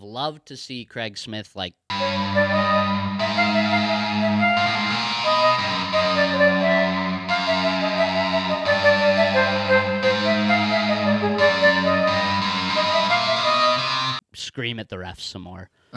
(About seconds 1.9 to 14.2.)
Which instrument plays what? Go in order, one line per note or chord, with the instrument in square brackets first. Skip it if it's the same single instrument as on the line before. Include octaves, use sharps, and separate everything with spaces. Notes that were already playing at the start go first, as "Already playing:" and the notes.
Already playing: [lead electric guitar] G2
[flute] C#5
D5
D#5
[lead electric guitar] G#2 [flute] E5
[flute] F5
E5
F5
E5
E5
F5
[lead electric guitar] G#2
A2
G#2
A#2
[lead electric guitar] B2 [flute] D#5
[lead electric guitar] G2
F#2
[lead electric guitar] F#2 [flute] D#5
[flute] D5
C#5
D5
E5
[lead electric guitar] F#2 [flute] F5
[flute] E5
E5
D#5
E5
E5
E5
D#5
[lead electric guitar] G2 [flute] D5
[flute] D5
D5
E5
C5
C5
[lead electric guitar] G#2 [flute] C5
[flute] E5
F5
E5
D#5
D5
G#4
[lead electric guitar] F#2 [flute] D5
[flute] D5
D#5
[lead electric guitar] G2
F#2
G#2
[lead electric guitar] G2 [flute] D#5
[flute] E5
[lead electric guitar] A#2 [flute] F5
[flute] E5
[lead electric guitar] C3
[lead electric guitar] B2 [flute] D#5
[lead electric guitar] C3